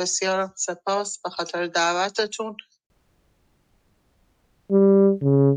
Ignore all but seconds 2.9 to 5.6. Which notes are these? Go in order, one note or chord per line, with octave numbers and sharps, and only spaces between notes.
G3
C#3